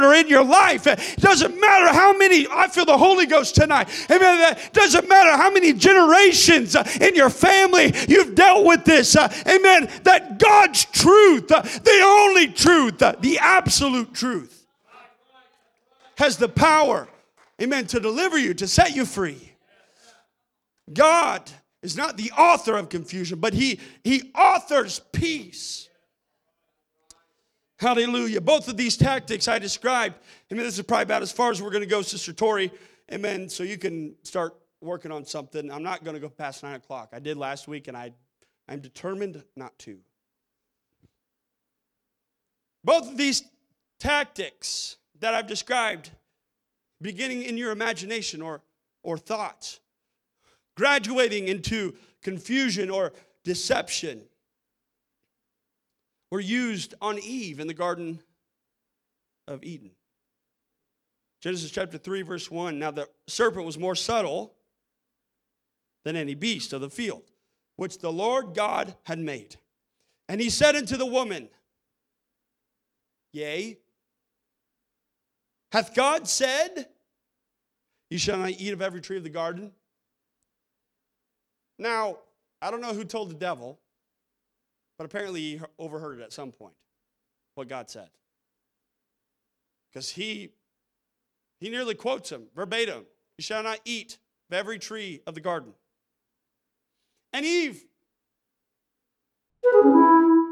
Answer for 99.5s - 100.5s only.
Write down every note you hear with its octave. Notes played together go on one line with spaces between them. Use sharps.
B4
G#4
C#4
E4